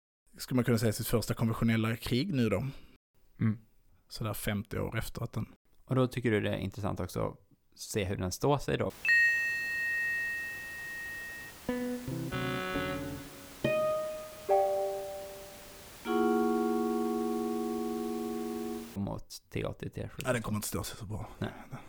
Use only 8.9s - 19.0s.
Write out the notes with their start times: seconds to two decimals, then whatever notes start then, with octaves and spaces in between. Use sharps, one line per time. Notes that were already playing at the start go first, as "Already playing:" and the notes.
9.05 A#6 E7
11.69 B3
12.07 C3 E3
12.31 D2 C3 F#3
12.74 F1 D3 C#4
13.64 D#5
14.49 G4 A4 D5 F5 G5
16.05 A#3 E4 F4 G#4 F#5 C#6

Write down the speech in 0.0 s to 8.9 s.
skulle man kunna säga, sitt första konventionella krig nu då. Mm. Sådär 50 år efter att den... Och då tycker du det är intressant också att se hur den står sig då